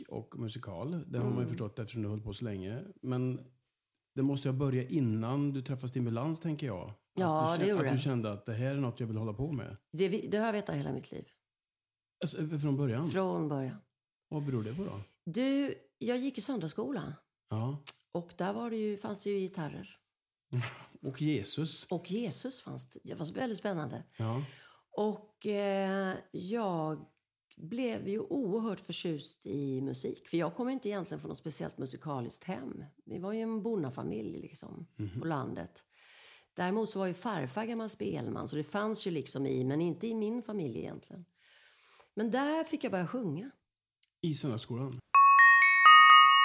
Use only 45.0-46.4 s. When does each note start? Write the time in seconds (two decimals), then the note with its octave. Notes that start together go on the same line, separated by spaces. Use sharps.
45.15 C#6
45.39 A#6
45.62 C#7
45.86 D#6
46.10 D#6